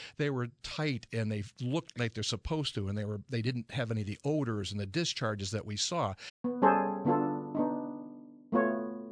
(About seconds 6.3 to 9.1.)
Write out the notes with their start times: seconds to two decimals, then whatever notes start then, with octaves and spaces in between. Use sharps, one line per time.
6.44 B3
6.62 G3 C#4 G#4 A4 C5
7.05 D3 B3 D4 F4 A4
7.55 B3 D4 D#4
8.52 A3 B3 F4 C#5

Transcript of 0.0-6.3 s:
They were tight and they looked like they're supposed to, and they were they didn't have any of the odors and the discharges that we saw.